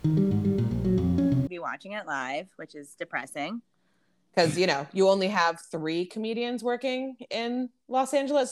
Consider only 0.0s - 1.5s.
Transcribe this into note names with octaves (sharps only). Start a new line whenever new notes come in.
D#3
G3
G#2
G3
A#2
A#1
F#3
F2
C#4
C3